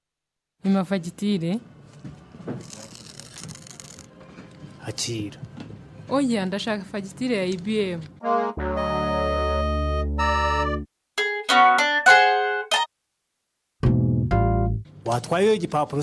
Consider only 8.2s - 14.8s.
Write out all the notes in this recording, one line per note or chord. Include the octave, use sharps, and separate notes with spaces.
G#3 A#3
D2 F#3
D#5
D5 A#5 E6
G#4
B3 C#4 F#4
D4
G#4 A4 C5 F#5
D#5 A5 A#5
E2 G#2 B2 A#3
A1 G3 F4 F5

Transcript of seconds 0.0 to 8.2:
ni mafagitire akira oya ndashaka fagitire ya ibm